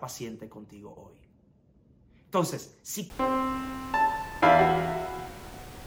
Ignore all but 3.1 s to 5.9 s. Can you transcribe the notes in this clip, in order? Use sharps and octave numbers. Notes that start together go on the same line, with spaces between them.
C4
A5
E2 E4 F5 B5
F#4